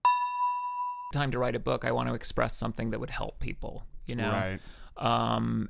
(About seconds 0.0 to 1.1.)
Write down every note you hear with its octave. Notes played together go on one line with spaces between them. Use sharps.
B5